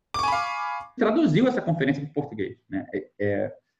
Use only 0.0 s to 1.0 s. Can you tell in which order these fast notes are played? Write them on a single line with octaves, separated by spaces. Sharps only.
D6 C#6 G#5 B5 F5